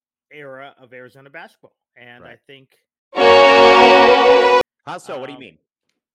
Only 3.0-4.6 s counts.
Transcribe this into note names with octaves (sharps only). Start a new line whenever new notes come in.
A#3 C#4 F#4 C#5
B4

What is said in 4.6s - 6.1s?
How so? what do you Um, mean?